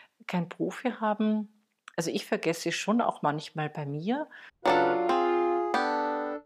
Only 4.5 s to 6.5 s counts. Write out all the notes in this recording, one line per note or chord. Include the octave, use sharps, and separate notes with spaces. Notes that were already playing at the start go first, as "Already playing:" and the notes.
C#3 F#3 D4 F4 A4 B4 F5
C4 G#4
B3 D4 G4 A4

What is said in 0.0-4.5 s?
keinen Profi haben. Also ich vergesse schon auch manchmal bei mir,